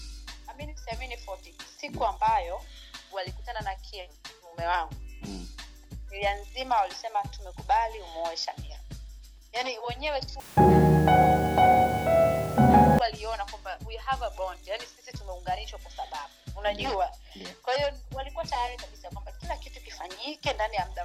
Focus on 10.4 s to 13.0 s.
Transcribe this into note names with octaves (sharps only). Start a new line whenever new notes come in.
D#2 D#3 F#3 G#5
F#5
F#5
E5
D#2 C#3 G#3 B3 F#5
G#5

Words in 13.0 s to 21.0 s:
waliona kwamba we have a bond. Yani sisi tumeunganishwa kwa sababu. Unajua? Yeah. kwa hiyo walikuwa tayari kabisa kwamba kila kitu kifanyike ndani ya muda